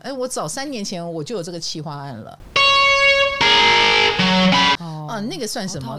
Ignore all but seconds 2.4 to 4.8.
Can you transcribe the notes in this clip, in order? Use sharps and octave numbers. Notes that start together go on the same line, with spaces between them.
C#5
G#4 A#4
F#3
C#4 B5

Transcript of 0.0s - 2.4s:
哎，我早三年前我就有这个企划案了。